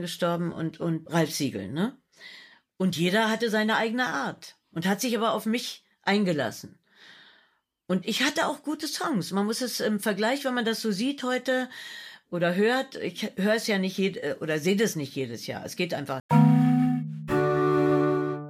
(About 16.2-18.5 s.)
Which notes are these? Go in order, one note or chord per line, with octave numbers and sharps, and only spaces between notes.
D#3 A3 B3
D3 D4 F#4